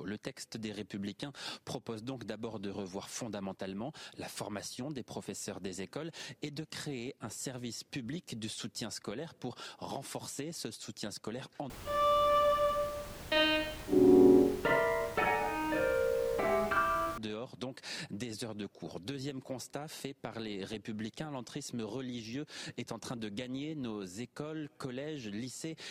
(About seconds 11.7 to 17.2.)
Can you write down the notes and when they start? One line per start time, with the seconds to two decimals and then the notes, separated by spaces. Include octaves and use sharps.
11.87 D5
13.32 D#4
13.88 A#2 C#3 G3 D4 F#4
14.65 A#4 D5 E5 B5 C6
15.17 A4 D5 F#5 G#5 A#5
15.41 D#4
15.72 A#4 C5 D5
16.39 G#3 G4 E5 F#5
16.71 E4 D6 F6 G6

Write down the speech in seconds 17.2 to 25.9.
dehors donc des heures de cours. Deuxième constat fait par les Républicains, l'entrisme religieux est en train de gagner nos écoles, collèges, lycées